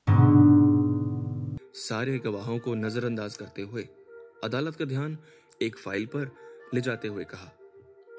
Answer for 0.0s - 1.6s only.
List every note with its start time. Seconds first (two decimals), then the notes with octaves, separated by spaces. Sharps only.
0.07 G#2 B2 D3